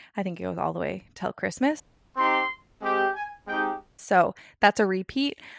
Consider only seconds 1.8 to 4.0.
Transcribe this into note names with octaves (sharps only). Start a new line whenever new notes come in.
C4 D#4 G4 C6
G#3 C4 G4
G#5
G#3 C4 D#4 G4 G5